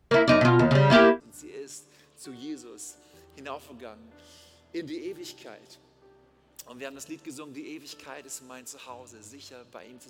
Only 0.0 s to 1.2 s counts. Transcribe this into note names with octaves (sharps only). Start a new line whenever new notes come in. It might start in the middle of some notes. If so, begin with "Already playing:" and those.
A#3 E4
F#2 D#4 D5
B2 F4
D#2
C#3 G3
A#3 E4 G4